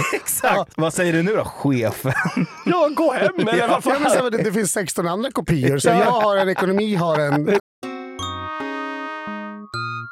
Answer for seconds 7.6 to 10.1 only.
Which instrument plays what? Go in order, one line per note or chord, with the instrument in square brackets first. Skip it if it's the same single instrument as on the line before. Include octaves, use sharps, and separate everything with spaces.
[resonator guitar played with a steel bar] C4 F#4
[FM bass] F#2 [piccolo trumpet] D#4 [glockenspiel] C#6 D#6
[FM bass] C#4 [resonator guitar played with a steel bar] G#4
[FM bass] G#3
[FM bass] A#2 [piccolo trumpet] D#6 [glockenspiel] F6